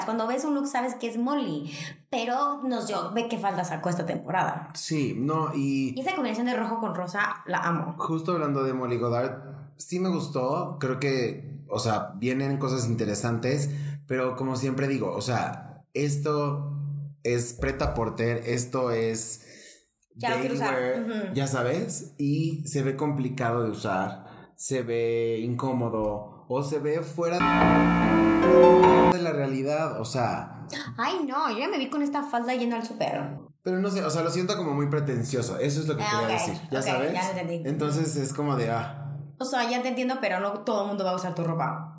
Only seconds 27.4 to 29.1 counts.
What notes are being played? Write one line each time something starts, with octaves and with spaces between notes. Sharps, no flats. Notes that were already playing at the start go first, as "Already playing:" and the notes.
Already playing: A#1
A#1
A2
F#3 C5
A5
A#1 A#5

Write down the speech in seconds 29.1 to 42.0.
de la realidad, o sea, Ay, no, yo ya me vi con esta falda yendo al super. pero no sé, o sea, lo siento como muy pretencioso, eso es lo que Ah, quería decir, ¿ya sabes? ya entendí. Entonces es como de, ah, O sea, ya te entiendo, pero no todo el mundo va a usar tu ropa